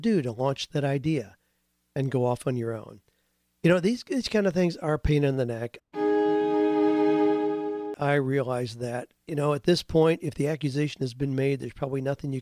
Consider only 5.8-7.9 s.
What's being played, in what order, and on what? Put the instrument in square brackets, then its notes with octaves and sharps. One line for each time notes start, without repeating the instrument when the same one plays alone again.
[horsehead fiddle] D#4 G#4